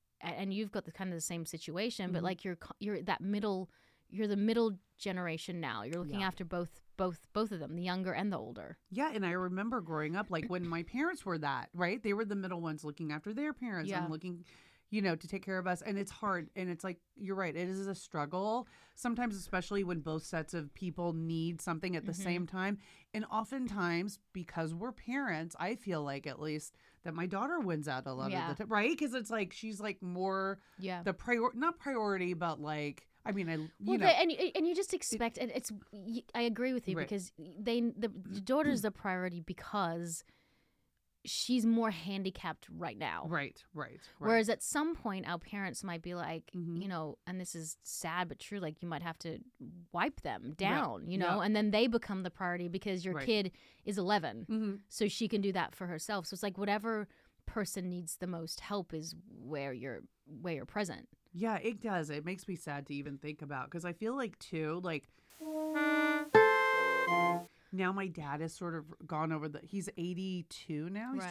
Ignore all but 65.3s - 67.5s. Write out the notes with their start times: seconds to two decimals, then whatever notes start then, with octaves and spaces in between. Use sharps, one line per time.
65.42 D#4
65.75 D4
66.35 A4 C5
66.73 F#2 B4
67.07 C#3 E3 F3 C6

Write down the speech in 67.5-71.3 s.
now my dad has sort of gone over the. He's eighty two now. He's Right.